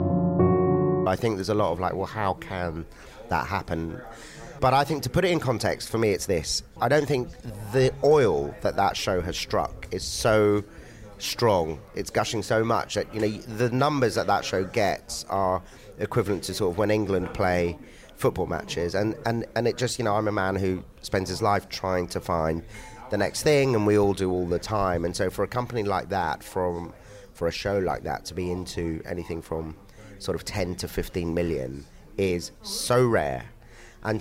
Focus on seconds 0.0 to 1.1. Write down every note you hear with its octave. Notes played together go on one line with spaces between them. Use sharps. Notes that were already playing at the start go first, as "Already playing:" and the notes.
Already playing: F#2 D3 F4
F3
F#2 F#4
D3